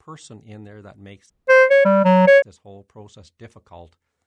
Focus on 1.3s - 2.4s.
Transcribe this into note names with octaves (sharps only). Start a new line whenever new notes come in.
C5
C#5
G3
F#3
C#5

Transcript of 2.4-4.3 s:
this whole process difficult.